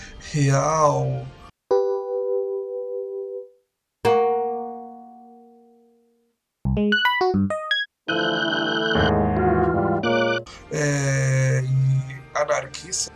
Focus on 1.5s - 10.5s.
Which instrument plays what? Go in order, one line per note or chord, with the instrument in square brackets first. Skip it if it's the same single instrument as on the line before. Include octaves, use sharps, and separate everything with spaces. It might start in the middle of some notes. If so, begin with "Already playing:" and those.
[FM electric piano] G4 B4
[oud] A#3 F#4
[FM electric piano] C2
G#3
F#6
B5
F#4
G2
D#5
G#6
[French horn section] D3 E3 A3 [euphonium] F3 [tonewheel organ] E4 F#6 G6 [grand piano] D#7
[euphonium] G2
[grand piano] D#2 G#2 [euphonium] G#3
[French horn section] E3 [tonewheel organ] F4 [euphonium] F#4
[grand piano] G#2 [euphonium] G3
[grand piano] A#2 [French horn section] G#3 C#5 [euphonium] A#3 [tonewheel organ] D6 F#6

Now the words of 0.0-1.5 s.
real